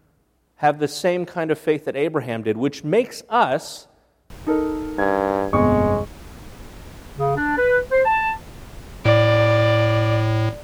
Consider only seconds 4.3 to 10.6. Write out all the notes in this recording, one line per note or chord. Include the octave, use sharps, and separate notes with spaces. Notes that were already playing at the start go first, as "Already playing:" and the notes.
D#4 A4 A#4
G2 G#6
G1 F2 B2 G#3 C#6
C#3
D4
B4
C5
A5
A2 D5